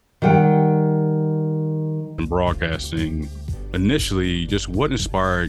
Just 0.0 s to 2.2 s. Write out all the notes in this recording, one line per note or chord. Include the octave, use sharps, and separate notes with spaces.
D#3 G3 F#5 G5